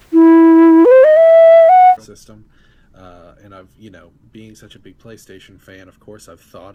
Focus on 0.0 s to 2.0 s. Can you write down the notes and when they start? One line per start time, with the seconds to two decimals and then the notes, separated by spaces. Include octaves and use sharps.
0.13 E4
0.85 B4
0.91 C5
1.04 D#5
1.17 E5
1.69 F#5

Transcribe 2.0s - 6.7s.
the system. Uh, and I've, you know, being such a big PlayStation fan, of course, I've thought